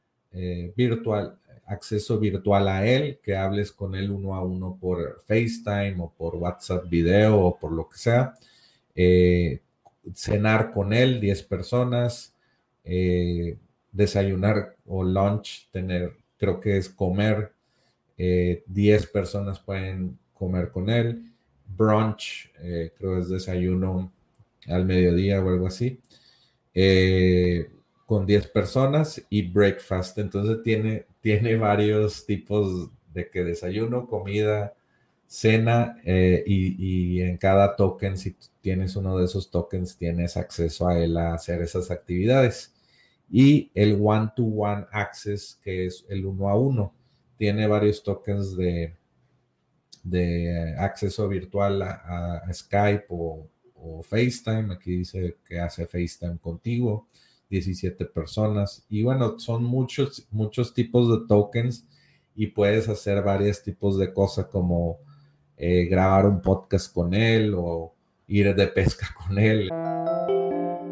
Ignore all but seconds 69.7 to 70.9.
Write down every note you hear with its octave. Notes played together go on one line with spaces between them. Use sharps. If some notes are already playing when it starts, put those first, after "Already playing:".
Already playing: E3
F5
F3 E5
G4
F3 D4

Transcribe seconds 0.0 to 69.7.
eh, virtual, acceso virtual a él, que hables con él uno a uno por FaceTime o por WhatsApp video o por lo que sea. Eh, cenar con él, 10 personas, eh, desayunar o lunch, tener, creo que es comer, 10 eh, personas pueden comer con él, brunch, creo es desayuno al mediodía o algo así, con 10 personas y breakfast, entonces tiene, tiene varios tipos de que desayuno, comida, cena y, y, en cada token, si tienes uno de esos tokens, tienes acceso a él a hacer esas actividades y el one-to-one access, que es el uno a uno. Tiene varios tokens de, de acceso virtual a, Skype o, FaceTime. Aquí dice que hace FaceTime contigo, 17 personas. Y bueno, son muchos, muchos tipos de tokens y puedes hacer varios tipos de cosas como eh, grabar un podcast con él o ir de pesca con él.